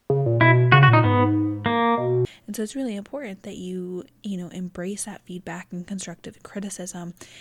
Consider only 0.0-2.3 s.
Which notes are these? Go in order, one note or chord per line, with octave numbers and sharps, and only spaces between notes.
C#3
A#2
B2 E4
C#3 F#4
F#4
A#2
D#4
G#2 B3
A#3
B2